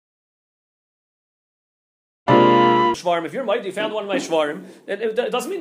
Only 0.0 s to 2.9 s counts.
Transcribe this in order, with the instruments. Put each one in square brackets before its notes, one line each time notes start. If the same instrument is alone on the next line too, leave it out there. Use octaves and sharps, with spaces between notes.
[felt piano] C3 G#3 D4 [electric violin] A#3 F4 [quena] B5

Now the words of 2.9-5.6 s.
shvarim, if you're mighty, you found one of my shvarim, it, it, it doesn't mean